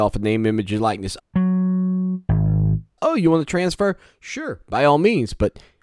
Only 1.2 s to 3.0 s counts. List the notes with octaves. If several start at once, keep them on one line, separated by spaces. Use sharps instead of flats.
F#3
G#1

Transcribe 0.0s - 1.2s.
off of name, image, and likeness.